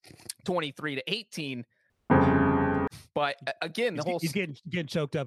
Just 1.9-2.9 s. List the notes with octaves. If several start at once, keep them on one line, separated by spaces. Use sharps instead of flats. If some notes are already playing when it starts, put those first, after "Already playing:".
G1 F2 C#3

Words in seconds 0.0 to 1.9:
23 to 18.